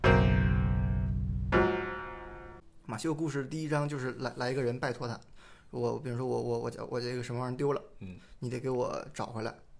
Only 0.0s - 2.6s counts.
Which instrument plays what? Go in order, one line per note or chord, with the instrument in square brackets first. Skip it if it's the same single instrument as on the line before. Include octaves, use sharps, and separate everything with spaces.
[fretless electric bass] F#1 B1 [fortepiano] F#2 A#3 C4
[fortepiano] G#2 F3 F#3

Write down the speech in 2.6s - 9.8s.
马修故事第一章就是来来一个人拜托他，我比如说我我我我这个什么玩意儿丢了，嗯。你得给我找回来，